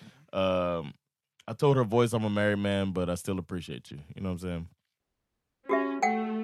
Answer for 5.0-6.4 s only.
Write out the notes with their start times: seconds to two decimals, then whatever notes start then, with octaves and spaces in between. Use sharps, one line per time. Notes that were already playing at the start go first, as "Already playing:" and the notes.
5.69 C#4 F#4 G4 E5
6.03 A3 F#5 G5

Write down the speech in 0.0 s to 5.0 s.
um, I told her voice, I'm a married man, but I still appreciate you. You know what I'm saying?